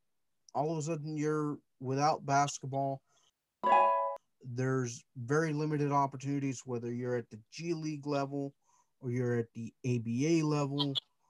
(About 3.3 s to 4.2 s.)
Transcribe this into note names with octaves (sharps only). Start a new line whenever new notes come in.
C#5 E5 G#5 B5